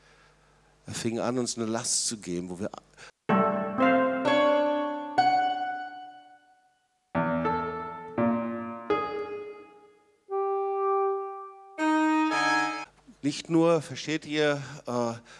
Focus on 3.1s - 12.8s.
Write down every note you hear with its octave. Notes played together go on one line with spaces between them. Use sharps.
G3 A3 A4
C4 C5 F5
D4 C#5
F#5
E2
A4
A#2
G#4
G4
D#4
D3 D#4 A4 D#5 G#5